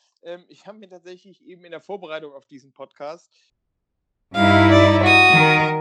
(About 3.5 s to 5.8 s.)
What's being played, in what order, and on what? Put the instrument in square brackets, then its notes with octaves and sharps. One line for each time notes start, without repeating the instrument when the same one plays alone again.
[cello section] G2 D#4 E4 [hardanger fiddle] F5
[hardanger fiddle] D5
F#4 D#6
[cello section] D#3 A#4 D#5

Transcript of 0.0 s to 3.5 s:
Ähm, ich habe mir tatsächlich eben in der Vorbereitung auf diesen Podcast